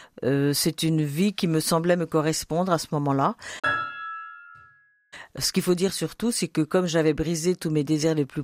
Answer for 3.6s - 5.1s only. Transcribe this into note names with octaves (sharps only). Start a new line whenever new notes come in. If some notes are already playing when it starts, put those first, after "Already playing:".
E6 F6 G#6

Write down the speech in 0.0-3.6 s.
euh, c'est une vie qui me semblait me correspondre à ce moment-là.